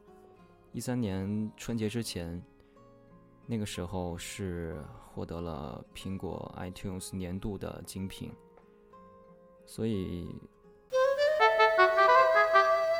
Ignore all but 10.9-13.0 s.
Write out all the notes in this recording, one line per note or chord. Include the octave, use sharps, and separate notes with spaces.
C5
C#5
D5
D#5
A4 F#5
E5
A4
F#4
G4
B4
C5
G#4
G4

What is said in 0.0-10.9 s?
一三年春节之前，那个时候是获得了苹果 iTunes 年度的精品，所以